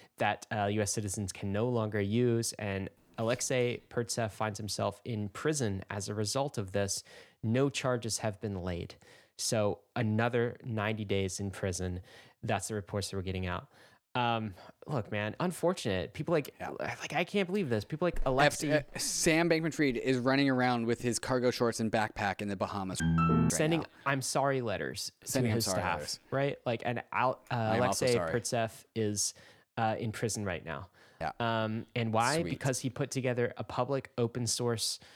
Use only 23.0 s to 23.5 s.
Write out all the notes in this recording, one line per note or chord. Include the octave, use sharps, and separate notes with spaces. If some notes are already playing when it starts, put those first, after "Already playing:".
Already playing: E2 G6
E6
B2 A3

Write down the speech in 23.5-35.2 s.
sending right "I'm sorry" letters sending to his staff, letters. right? Like, and uh, Alexei Pertsev is uh, in prison right now. Yeah. Um, and why? Sweet. Because he put together a public open source